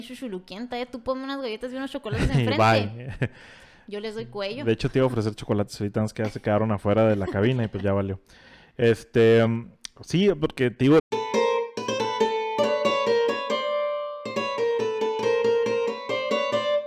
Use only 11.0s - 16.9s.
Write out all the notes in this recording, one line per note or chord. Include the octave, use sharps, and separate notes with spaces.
A4 B4
A#4 C5
B4
C5
A4 B4
A4 B4
D5
B4 C#5
B4 C#5
A#4 C5
B4 C#5
C5 D5
C5
B4 C#5
A#4 C5
A4 B4
A4 B4
B4
A#4 C5
A#4 C5
A#4 C5
B4 C#5
C5 D5
B4 C#5
C5 D5